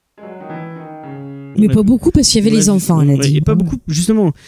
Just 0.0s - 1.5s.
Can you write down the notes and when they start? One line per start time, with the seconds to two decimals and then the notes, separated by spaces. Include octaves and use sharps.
0.18 G#3
0.23 F#3
0.40 D#3
0.50 E3
0.76 D#3
1.03 C#3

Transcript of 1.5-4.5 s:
on Mais pas beaucoup parce qu'il y avait les l'a enfants, elle a dit. Et pas beaucoup, justement.